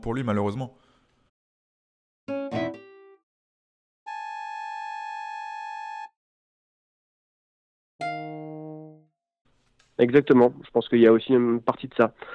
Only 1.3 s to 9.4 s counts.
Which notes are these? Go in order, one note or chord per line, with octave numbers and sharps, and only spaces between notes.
C#4
E2 B2 C4 D#4 E4 E5
G4
G#5 A5
D#3 F5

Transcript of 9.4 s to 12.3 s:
Exactement. Je pense qu'il y a aussi une partie de ça.